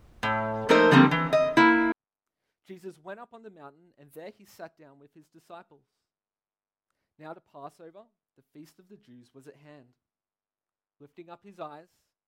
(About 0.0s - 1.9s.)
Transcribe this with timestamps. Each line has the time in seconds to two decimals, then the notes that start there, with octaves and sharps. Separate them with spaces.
0.23 A2
0.69 F3 A3 A#3 D#4 A#4 C5
0.91 D3 F3 G3 A#3 C4
1.11 E3
1.33 D#5
1.57 A#3 E4